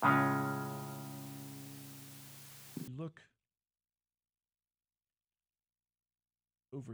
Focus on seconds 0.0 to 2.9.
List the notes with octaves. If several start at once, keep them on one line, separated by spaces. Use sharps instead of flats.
A2 C#3 G#3 C#4 F4